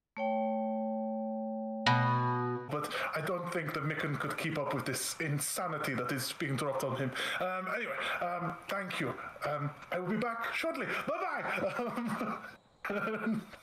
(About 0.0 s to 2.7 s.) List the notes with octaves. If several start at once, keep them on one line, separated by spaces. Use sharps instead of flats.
A3 C#5 G5
B2